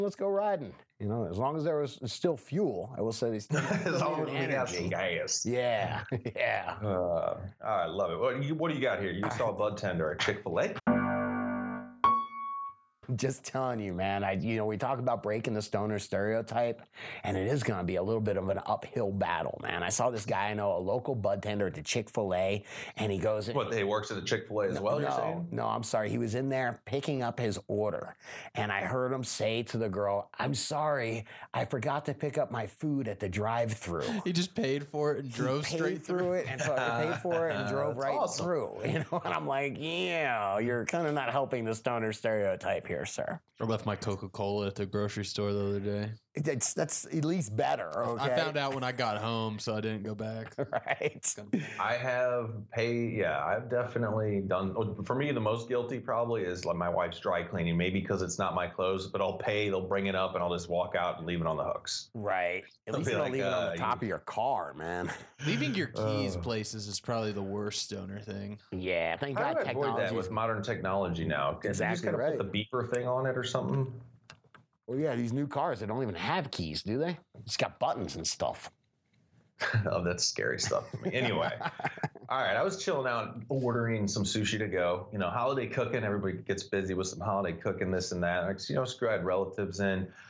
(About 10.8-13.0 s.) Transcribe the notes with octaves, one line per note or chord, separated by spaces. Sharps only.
G1
C#6